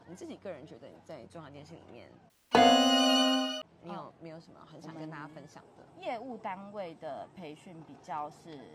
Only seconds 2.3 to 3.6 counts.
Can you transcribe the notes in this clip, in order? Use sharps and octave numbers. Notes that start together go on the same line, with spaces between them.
B3 C4 C#5 D#5 F5 F#6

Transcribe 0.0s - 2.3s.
你自己个人觉得你在中华电信里面，